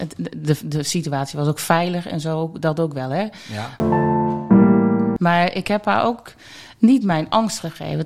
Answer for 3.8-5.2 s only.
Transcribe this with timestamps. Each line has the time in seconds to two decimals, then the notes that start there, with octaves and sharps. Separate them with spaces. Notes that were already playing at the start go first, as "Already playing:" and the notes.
Already playing: F2 D3 A3
3.92 A5
4.50 A2 E3 G3 A#3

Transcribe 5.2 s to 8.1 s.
Maar ik heb haar ook niet mijn angst gegeven.